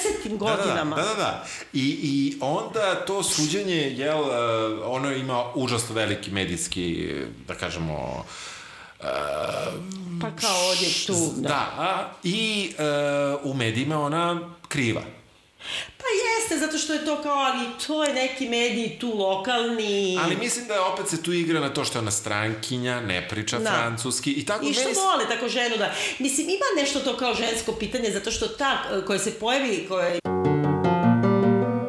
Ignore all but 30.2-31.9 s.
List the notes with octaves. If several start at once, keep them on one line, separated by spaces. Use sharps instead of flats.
F#2
D3
F#2
F3
A#2
G3
A#2
B3